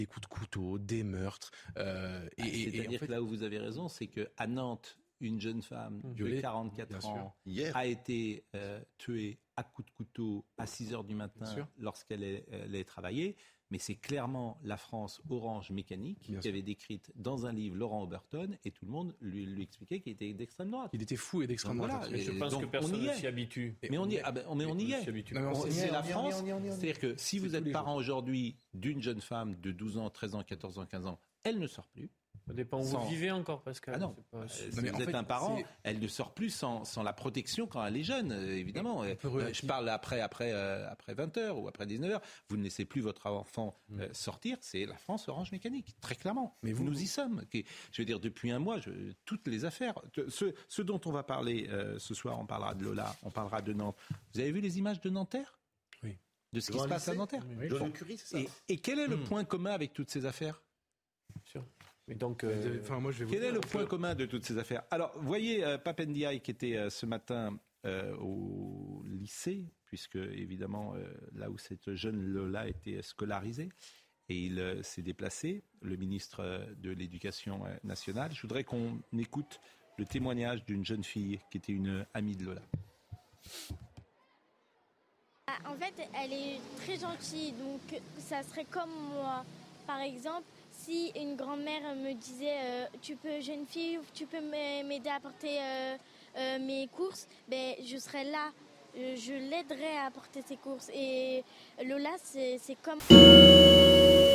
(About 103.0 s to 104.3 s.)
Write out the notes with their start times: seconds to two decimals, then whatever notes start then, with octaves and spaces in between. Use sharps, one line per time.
103.10 E2 D#3 F#3 A#3 C#5 F#7